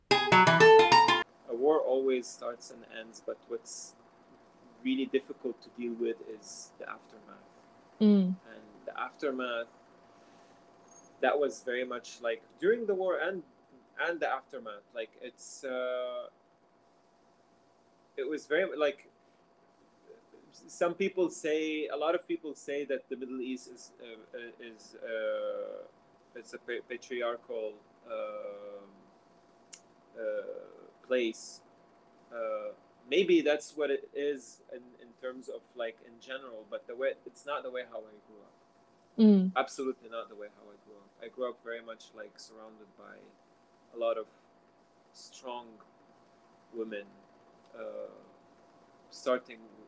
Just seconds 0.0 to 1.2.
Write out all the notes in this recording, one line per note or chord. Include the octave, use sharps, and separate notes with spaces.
G#4
F#3
E3
A4
F4
A#5
F4